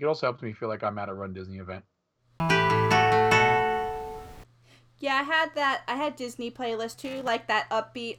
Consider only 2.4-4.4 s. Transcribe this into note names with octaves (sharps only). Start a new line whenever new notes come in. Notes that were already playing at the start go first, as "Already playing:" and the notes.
Already playing: E3
A2 G4 B4
A2
A3 F#4 A4
A3
B2 F#4 A4